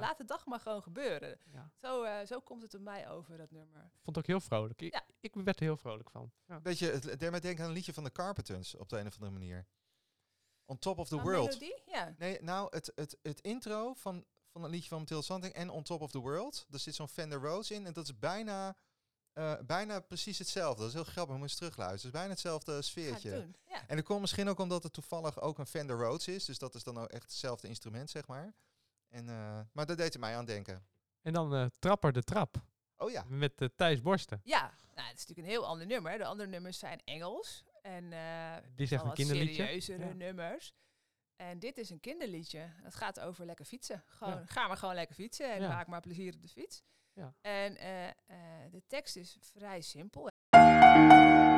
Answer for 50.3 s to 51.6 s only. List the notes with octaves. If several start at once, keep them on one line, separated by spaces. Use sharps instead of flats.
D#2 F5
F#5
D#3
F#5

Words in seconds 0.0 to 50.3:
Laat de dag maar gewoon gebeuren. Ja. Zo, eh, zo komt het op mij over, dat nummer. Ik vond het ook heel vrolijk. Ik, Ja. ik werd er heel vrolijk van. Ja. Beetje, het deed mij denken aan een liedje van de Carpenters op de een of andere manier. On Top of the Aan World. melodie? Ja. Nee, nou, het, het, het intro van, van een liedje van Mathilde Sanding en On Top of the World. Daar zit zo'n Fender Rhodes in en dat is bijna, eh, bijna precies hetzelfde. Dat is heel grappig, moet je eens terugluisteren. Het is bijna hetzelfde sfeertje. doen. Ja. En dat komt misschien ook omdat het toevallig ook een Fender Rhodes is. Dus dat is dan ook echt hetzelfde instrument, zeg maar. En, eh, maar dat deed het mij aan denken. En dan eh, Trapper de Trap Oh ja, met Thijs Borsten. ja, nou, het is natuurlijk een heel ander nummer. De andere nummers zijn Engels. En eh Die zegt al een kinderliedje. serieuzere Ja. nummers. En dit is een kinderliedje. Het gaat over lekker fietsen. Gewoon, Ja. Ga maar gewoon lekker fietsen en Ja. maak maar plezier op de fiets. Ja. En eh, eh, de tekst is vrij simpel.